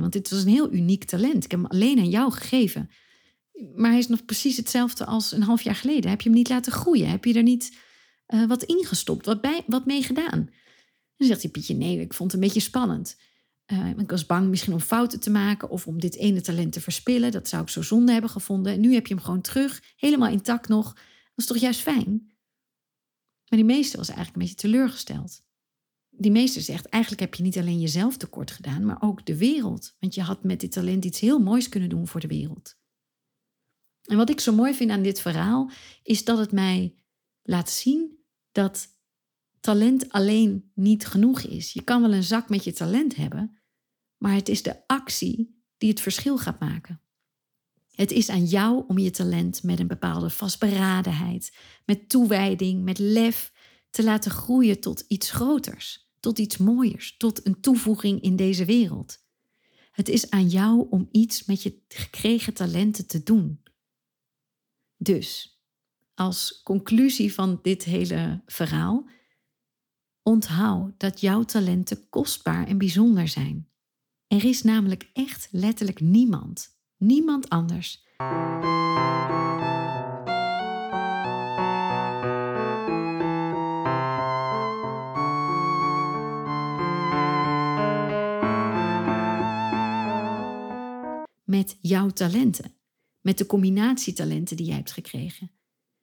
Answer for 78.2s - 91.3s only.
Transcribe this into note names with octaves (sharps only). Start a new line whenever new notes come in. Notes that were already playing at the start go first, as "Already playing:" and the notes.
Already playing: C3 C#6
E3
E3 C6
C3
E3 C#6
C3 A5
B2
F#3 F5
A3 F#5
F#3 G5
B2 A5
F#3
B2
B2
A3 A5
E3 G#5
E3 A5
E3 A#5
C3 C6
C3
A3
C3
D3 C#6
F3
D3
A3
D3 C6
F3 C6
D3
D3
G#3
G#3
A2 C#6
F3 A5
A2 A5
A2
A2
G#3
B3
B3
D#4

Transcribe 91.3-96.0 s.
met jouw talenten, met de combinatietalenten die jij hebt gekregen.